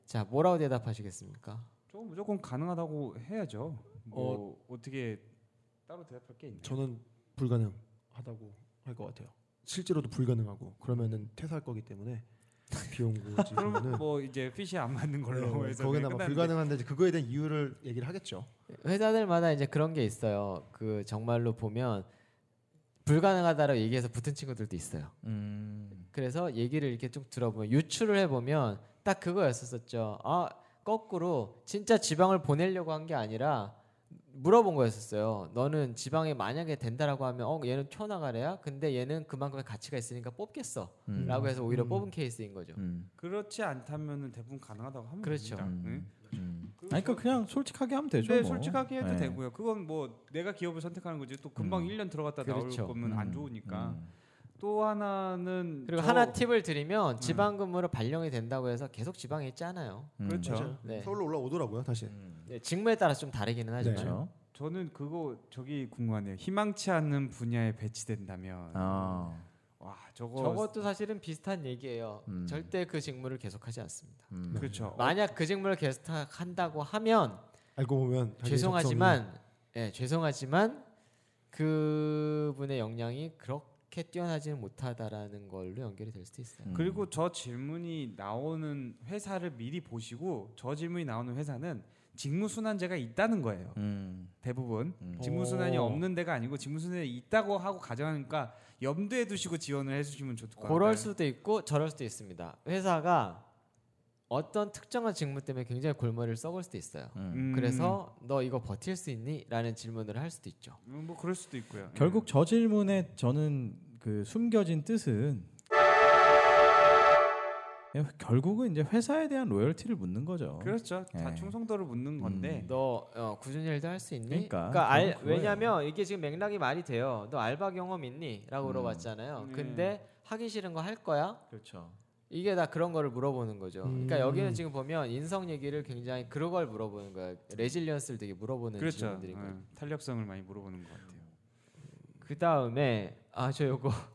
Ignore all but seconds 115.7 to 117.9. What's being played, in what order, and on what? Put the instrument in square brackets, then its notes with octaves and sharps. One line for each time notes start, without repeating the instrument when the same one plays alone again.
[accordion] F#4 G#4 A4 D5 E5 A5